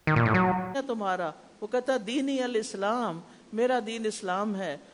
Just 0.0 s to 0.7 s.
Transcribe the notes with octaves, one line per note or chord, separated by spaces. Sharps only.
D#3
A#2
A2
F#3